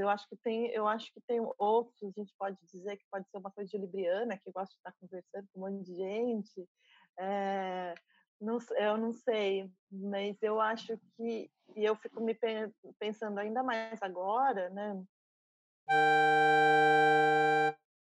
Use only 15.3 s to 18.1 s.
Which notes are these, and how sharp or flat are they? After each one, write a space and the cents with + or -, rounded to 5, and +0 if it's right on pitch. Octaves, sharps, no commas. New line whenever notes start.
D#3 -40 G5 +0